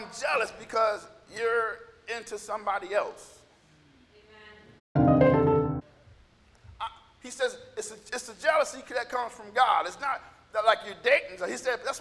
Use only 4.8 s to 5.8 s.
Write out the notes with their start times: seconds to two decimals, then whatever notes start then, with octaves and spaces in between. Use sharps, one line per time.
4.95 F1 D#2 D3 F5
5.08 D#5
5.21 C5
5.34 A4
5.47 A4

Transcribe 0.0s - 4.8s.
I'm jealous because you're into somebody else.